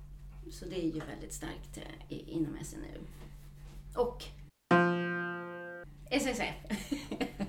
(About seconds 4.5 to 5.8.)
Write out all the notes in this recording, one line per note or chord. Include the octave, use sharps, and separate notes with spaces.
F3